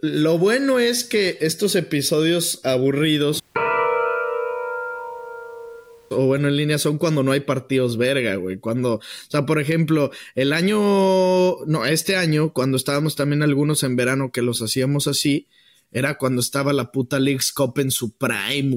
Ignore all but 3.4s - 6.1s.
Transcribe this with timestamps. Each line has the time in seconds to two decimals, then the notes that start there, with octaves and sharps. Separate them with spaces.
3.56 A#4 B4 D5 E5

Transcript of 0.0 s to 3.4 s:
Lo bueno es que estos episodios aburridos